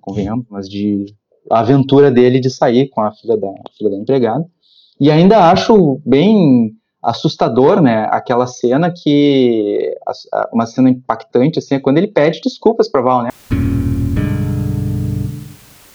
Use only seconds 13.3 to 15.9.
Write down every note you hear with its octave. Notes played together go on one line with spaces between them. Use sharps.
E1 G2 A#2 C#4
B1 G2 D3 G#3